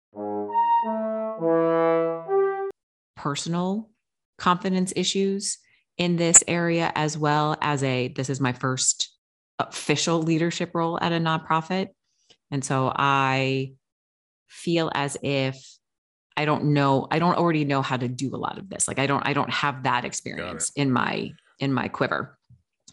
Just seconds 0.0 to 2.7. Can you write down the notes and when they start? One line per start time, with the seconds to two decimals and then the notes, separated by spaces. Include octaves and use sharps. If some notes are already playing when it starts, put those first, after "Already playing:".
0.15 G#2
0.50 A#5
0.83 A3
1.38 E3
2.27 G4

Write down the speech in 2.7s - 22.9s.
personal confidence issues in this area, as well as a this is my first official leadership role at a nonprofit. And so I feel as if I don't know, I don't already know how to do a lot of this. Like I don't, I don't have that experience in my in my quiver.